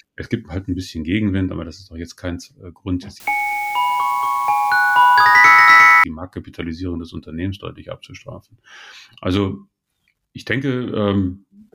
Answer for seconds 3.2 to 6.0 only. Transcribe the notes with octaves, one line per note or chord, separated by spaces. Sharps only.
G#5 C#7
G#5
B5
C#6
C#6
G#5
F#6
B5
D#6 G#6
A#6
B6
E6 C#7
A#6
E6 B6
C#7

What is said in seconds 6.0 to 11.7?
die Marktkapitalisierung des Unternehmens deutlich abzustrafen. Also ich denke, ähm,